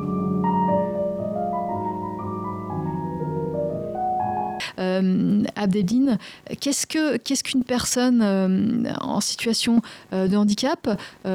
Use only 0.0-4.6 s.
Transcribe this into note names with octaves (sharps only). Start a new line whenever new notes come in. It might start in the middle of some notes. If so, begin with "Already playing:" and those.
Already playing: F#2 D3 G#3 D6
F#2 D3 G#3
A#5
A#2 G#3 D5
D5
A#2 G#3 D#5
F5
B5
G#2 F#3 A#5
A#5
B5
G#2 F#3 D6
B5
F2 D#3 F#3 G#5
A#5
B4
F2 D#3 F#3 A#4
B4
D5
A#2 G#3 D#5
F#5
A#2 G#3 G#5
G#5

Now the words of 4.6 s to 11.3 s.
Euh, qu'est-ce que qu'est-ce qu'une personne en situation de handicap